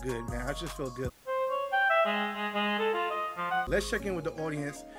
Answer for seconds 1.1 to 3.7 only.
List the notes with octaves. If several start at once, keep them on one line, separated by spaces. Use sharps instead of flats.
C5
C#5
G5
E5
G#3
G#3
G#3
A4
F4
D#5
F3
F#5